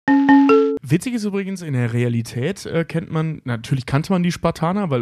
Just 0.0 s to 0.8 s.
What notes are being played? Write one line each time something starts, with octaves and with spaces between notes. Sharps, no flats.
C#4
C#4
A4